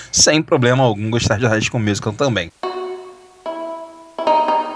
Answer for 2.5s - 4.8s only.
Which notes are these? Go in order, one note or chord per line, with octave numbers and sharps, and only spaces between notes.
F#4
E4
E4
D#4
D#4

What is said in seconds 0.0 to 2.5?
Sem problema algum gostar de High School Musical também,